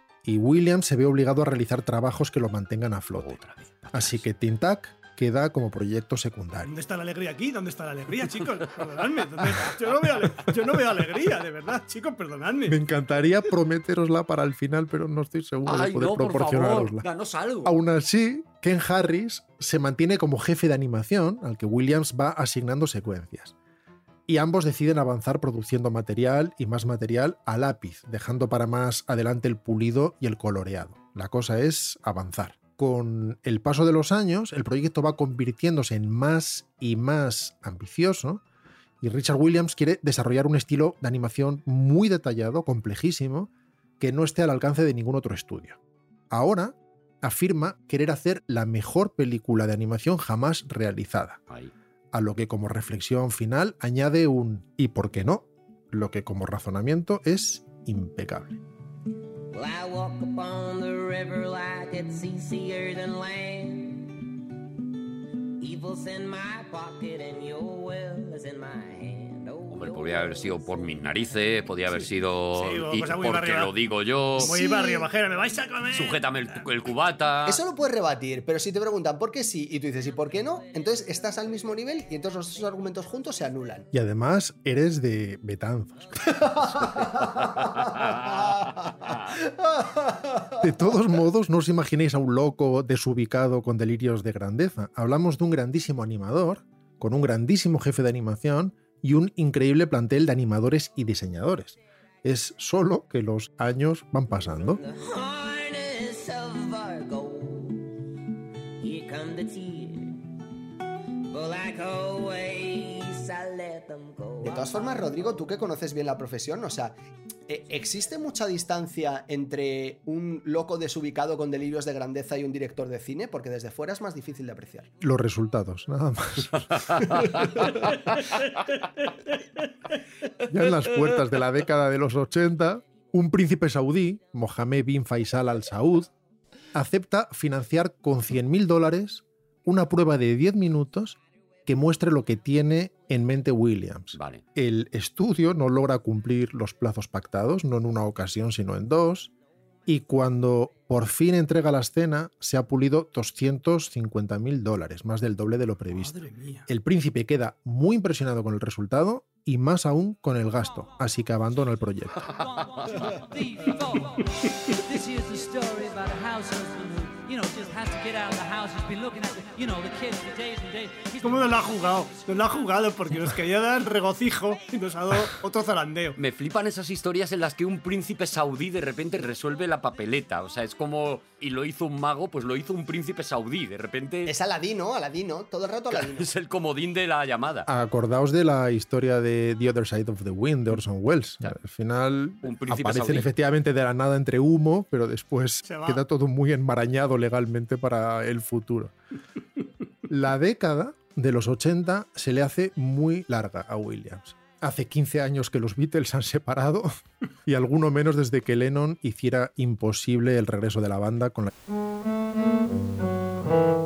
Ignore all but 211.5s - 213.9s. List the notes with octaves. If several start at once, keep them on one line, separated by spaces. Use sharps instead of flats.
G#3
A3
A3 A#3
G2
F#3
D#3 E3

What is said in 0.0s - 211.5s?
y Williams se ve obligado a realizar trabajos que lo mantengan a flote. Otra vez. Así que Tintac queda como proyecto secundario. ¿Dónde está la alegría aquí? ¿Dónde está la alegría, chicos? Perdonadme. ¿dónde- Yo no, veo, ale- yo no veo alegría, de verdad, chicos, perdonadme. Me encantaría prometerosla para el final, pero no estoy seguro de poder no, proporcionarosla. danos algo. Aún así, Ken Harris se mantiene como jefe de animación al que Williams va asignando secuencias. Y ambos deciden avanzar produciendo material y más material a lápiz, dejando para más adelante el pulido y el coloreado. La cosa es avanzar. Con el paso de los años, el proyecto va convirtiéndose en más y más ambicioso y Richard Williams quiere desarrollar un estilo de animación muy detallado, complejísimo, que no esté al alcance de ningún otro estudio. Ahora afirma querer hacer la mejor película de animación jamás realizada, a lo que como reflexión final añade un ¿y por qué no? Lo que como razonamiento es impecable. Well, I walk upon the river like it's easier than land. Evil's in my pocket and your will is in my hand. Hombre, podría haber sido por mis narices, podría haber sido Sí, y cosa muy porque barrio- lo digo yo. Muy Sí. barrio bajera, me vais a comer. Sujétame el, el cubata. Eso lo puedes rebatir, pero si te preguntan por qué sí y tú dices y por qué no, entonces estás al mismo nivel y entonces los dos argumentos juntos se anulan. Y además eres de Betanzos. De todos modos, no os imaginéis a un loco desubicado con delirios de grandeza. Hablamos de un grandísimo animador, con un grandísimo jefe de animación y un increíble plantel de animadores y diseñadores. Es solo que los años van pasando. De todas formas, Rodrigo, tú que conoces bien la profesión, o sea, eh, ¿existe mucha distancia entre un loco desubicado con delirios de grandeza y un director de cine? Porque desde fuera es más difícil de apreciar. Los resultados, nada más. Ya en las puertas de la década de los 80, un príncipe saudí, Mohammed bin Faisal al Saud, acepta financiar con 100.000 dólares una prueba de 10 minutos que muestre lo que tiene en mente Williams. Vale. El estudio no logra cumplir los plazos pactados, no en una ocasión, sino en dos, y cuando por fin entrega la escena, se ha pulido 250.000 dólares, más del doble de lo previsto. Madre mía. El príncipe queda muy impresionado con el resultado y más aún con el gasto, así que abandona el proyecto. You know, just has to get out of the house. He's been looking at, the, you know, the kids for days and days. He's ¿Cómo nos lo ha jugado? Nos lo ha jugado porque nos quería dar regocijo y nos ha dado otro zarandeo. Me flipan esas historias en las que un príncipe saudí de repente resuelve la papeleta. O sea, es como. Y lo hizo un mago, pues lo hizo un príncipe saudí. De repente. Es Aladino, Aladino, todo el rato Aladino. Es el comodín de la llamada. Acordaos de la historia de The Other Side of the Wind de Orson Welles. Al final Un príncipe aparecen saudí. efectivamente de la nada entre humo, pero después queda todo muy enmarañado legalmente para el futuro. La década de los 80 se le hace muy larga a Williams. Hace 15 años que los Beatles han separado y alguno menos desde que Lennon hiciera imposible el regreso de la banda con la